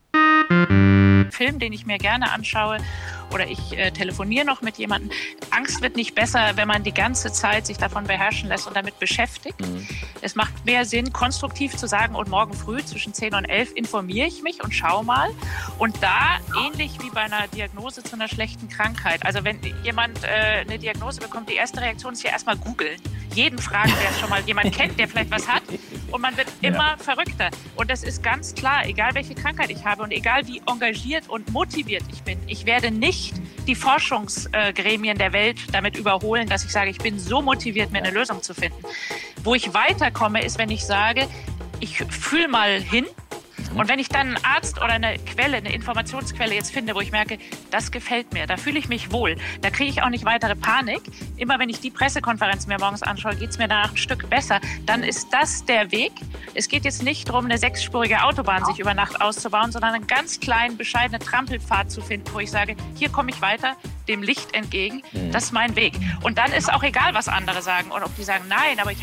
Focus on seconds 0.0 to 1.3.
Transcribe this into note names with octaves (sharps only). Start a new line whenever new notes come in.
D#4
F3
G2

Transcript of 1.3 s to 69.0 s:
Film, den ich mir gerne anschaue oder ich äh, telefoniere noch mit jemandem. Angst wird nicht besser, wenn man die ganze Zeit sich davon beherrschen lässt und damit beschäftigt. Mhm. Es macht mehr Sinn, konstruktiv zu sagen, und morgen früh zwischen 10 und 11 informiere ich mich und schaue mal. Und da, ähnlich wie bei einer Diagnose zu einer schlechten Krankheit, also wenn jemand äh, eine Diagnose bekommt, die erste Reaktion ist ja erstmal googeln. Jeden fragen, der schon mal jemand kennt, der vielleicht was hat. Und man wird immer ja. verrückter. Und das ist ganz klar, egal welche Krankheit ich habe und egal wie engagiert und motiviert ich bin, ich werde nicht nicht die Forschungsgremien der Welt damit überholen, dass ich sage, ich bin so motiviert, mir eine Lösung zu finden. Wo ich weiterkomme, ist, wenn ich sage, ich fühle mal hin. Und wenn ich dann einen Arzt oder eine Quelle, eine Informationsquelle jetzt finde, wo ich merke, das gefällt mir, da fühle ich mich wohl, da kriege ich auch nicht weitere Panik. Immer wenn ich die Pressekonferenz mir morgens anschaue, geht es mir danach ein Stück besser. Dann ist das der Weg. Es geht jetzt nicht darum, eine sechsspurige Autobahn sich über Nacht auszubauen, sondern einen ganz kleinen, bescheidenen Trampelpfad zu finden, wo ich sage, hier komme ich weiter, dem Licht entgegen. Mhm. Das ist mein Weg. Und dann ist auch egal, was andere sagen und ob die sagen, nein, aber ich